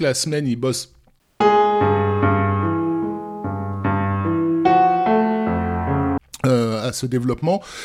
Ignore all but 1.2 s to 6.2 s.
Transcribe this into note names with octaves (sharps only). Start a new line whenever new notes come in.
G#3 G#4
G2
G2
E3
G#3
G2
G2
E3
F3 F#4
A3
F2
C#3